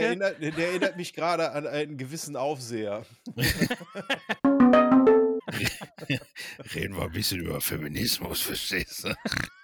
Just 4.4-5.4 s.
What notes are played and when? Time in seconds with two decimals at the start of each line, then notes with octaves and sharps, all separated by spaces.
4.45 C#4
4.60 B3
4.73 D#5
4.92 C4
5.07 A4